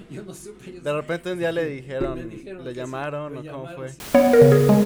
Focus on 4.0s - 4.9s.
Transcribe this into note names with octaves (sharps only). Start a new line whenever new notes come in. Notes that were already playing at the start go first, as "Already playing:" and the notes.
B3 C#5
A#4
C#3
G#4
G#3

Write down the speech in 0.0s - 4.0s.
Yo no supe, de repente un día le dijeron, le llamaron, ¿o cómo fue?